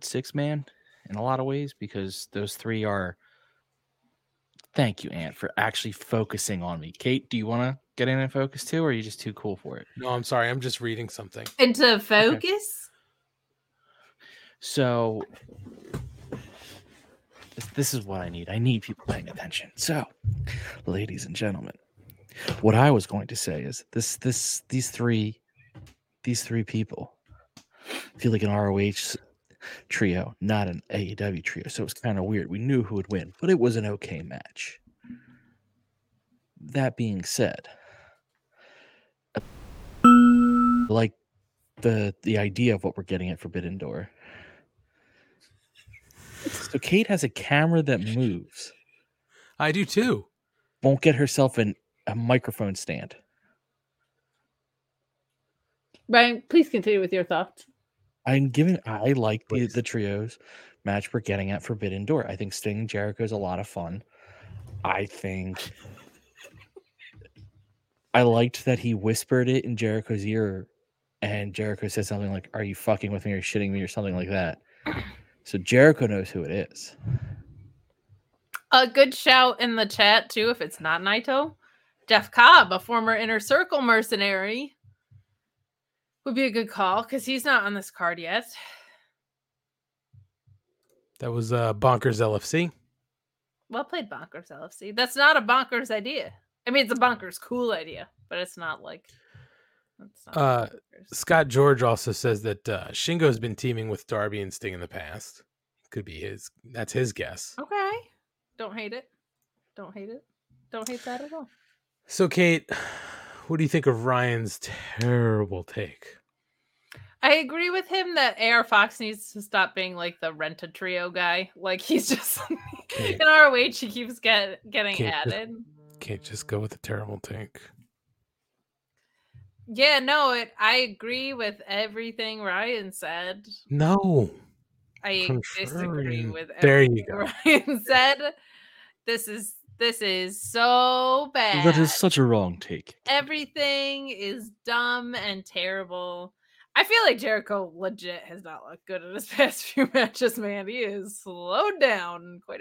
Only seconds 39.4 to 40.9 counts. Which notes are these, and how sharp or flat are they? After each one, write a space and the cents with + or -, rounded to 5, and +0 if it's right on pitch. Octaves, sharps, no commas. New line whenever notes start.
B3 -35 E6 +0